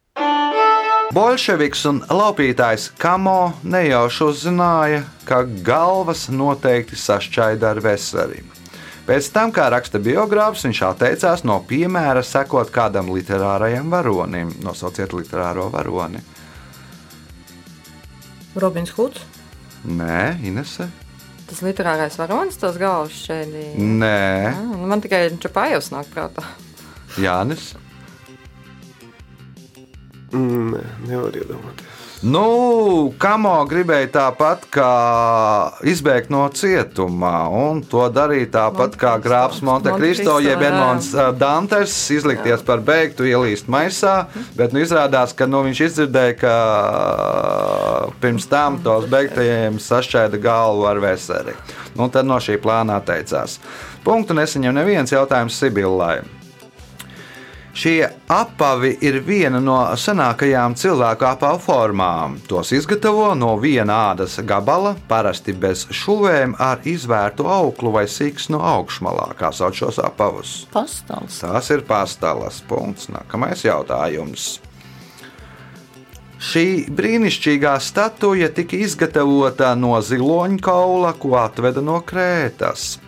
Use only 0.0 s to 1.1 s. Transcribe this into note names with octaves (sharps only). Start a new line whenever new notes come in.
D4
A4 E5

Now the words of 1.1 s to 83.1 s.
Bolševiks un laupītājs Kamo nejauši uzzināja, ka galvas noteikti sašķaida ar veseli. Pēc tam, kā raksta biogrāfs, viņš atteicās no piemēra sekot kādam literārajam varonim. Nosauciet literāro varoni. Robins Huds. Nē, Inese. Tas literārais varonis, tas galvas šeit. Nē, Man tikai Čapājovs nāk prātā. Jānis. Mm, Nē, nevar iedomāties. Nu, Kamo gribēja tāpat kā izbēgt no cietuma, un to darīja tāpat kā grāfs Montekristo, Monte jeb jā. Edmunds ā, Dantes, izlikties par beigtu, ielīst maisā, bet nu, izrādās, ka nu, viņš izdzirdēja, ka pirms tam tos beigtajiem sašķēda galvu ar veseli. Nu, tad no šī plāna atteicās. Punktu nesaņem neviens jautājums Sibillai. Šie apavi ir viena no senākajām cilvēku apavu formām. Tos izgatavo no viena ādas gabala, parasti bez šuvēm, ar izvērtu auklu vai sīksnu augšmalā, kā sauc šos apavus. Pastāvs. Tās ir pastalas. Punkts. Nākamais jautājums. Šī brīnišķīgā statuja tika izgatavota no ziloņa kaula, ko atveda no Krētas.